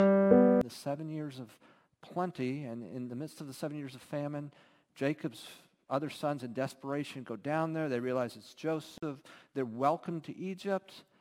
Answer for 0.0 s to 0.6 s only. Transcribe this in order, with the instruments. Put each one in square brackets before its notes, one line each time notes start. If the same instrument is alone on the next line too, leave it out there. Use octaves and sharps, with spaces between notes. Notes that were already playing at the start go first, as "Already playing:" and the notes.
Already playing: [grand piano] G3
B3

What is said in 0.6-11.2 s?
the seven years of plenty and in the midst of the seven years of famine, Jacob's other sons in desperation go down there. They realize it's Joseph. They're welcomed to Egypt